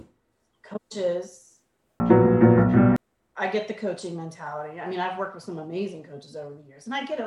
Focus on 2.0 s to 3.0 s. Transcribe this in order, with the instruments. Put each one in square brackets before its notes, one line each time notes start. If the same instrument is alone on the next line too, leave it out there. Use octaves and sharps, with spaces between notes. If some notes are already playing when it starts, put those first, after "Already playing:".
Already playing: [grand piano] A#1
A#2 F#3 B3
A#1
A#2 F#3 B3
B1
B2 G3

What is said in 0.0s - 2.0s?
coaches,